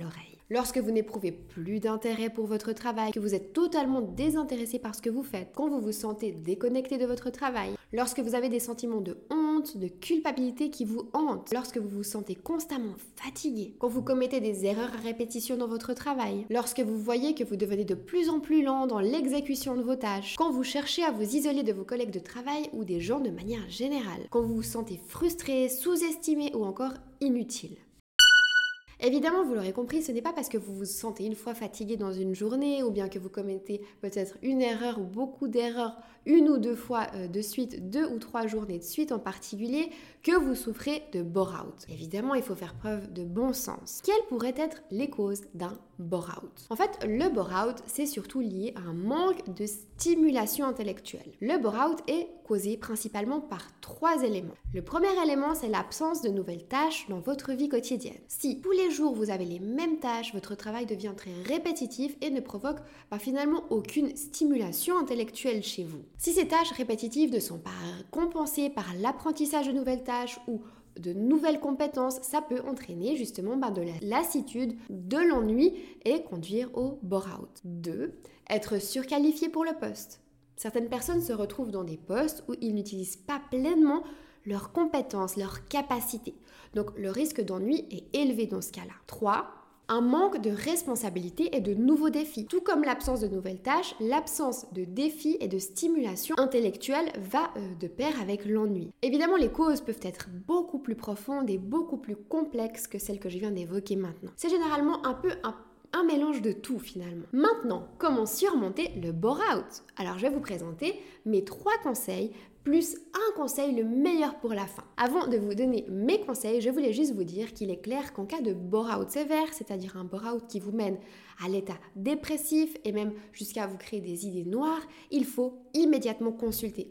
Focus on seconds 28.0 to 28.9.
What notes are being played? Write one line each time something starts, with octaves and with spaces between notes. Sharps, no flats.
F#6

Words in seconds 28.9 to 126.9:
Évidemment, vous l'aurez compris, ce n'est pas parce que vous vous sentez une fois fatigué dans une journée ou bien que vous commettez peut-être une erreur ou beaucoup d'erreurs une ou deux fois euh, de suite, deux ou trois journées de suite en particulier, que vous souffrez de bore-out. Évidemment, il faut faire preuve de bon sens. Quelles pourraient être les causes d'un bore-out? En fait, le bore-out, c'est surtout lié à un manque de stimulation intellectuelle. Le bore-out est causé principalement par trois éléments. Le premier élément, c'est l'absence de nouvelles tâches dans votre vie quotidienne. Jours vous avez les mêmes tâches, votre travail devient très répétitif et ne provoque pas finalement aucune stimulation intellectuelle chez vous. Si ces tâches répétitives ne sont pas compensées par l'apprentissage de nouvelles tâches ou de nouvelles compétences, ça peut entraîner justement bah, de la lassitude, de l'ennui et conduire au bore-out. 2. Être surqualifié pour le poste. Certaines personnes se retrouvent dans des postes où ils n'utilisent pas pleinement leurs compétences, leurs capacités. Donc le risque d'ennui est élevé dans ce cas-là. 3 un manque de responsabilité et de nouveaux défis. Tout comme l'absence de nouvelles tâches, l'absence de défis et de stimulation intellectuelle va euh, de pair avec l'ennui. Évidemment, les causes peuvent être beaucoup plus profondes et beaucoup plus complexes que celles que je viens d'évoquer maintenant. C'est généralement un peu un un mélange de tout finalement. Maintenant, comment surmonter le bore-out? Alors je vais vous présenter mes trois conseils plus un conseil le meilleur pour la fin. Avant de vous donner mes conseils, je voulais juste vous dire qu'il est clair qu'en cas de bore-out sévère, c'est-à-dire un bore-out qui vous mène à l'état dépressif et même jusqu'à vous créer des idées noires, il faut immédiatement consulter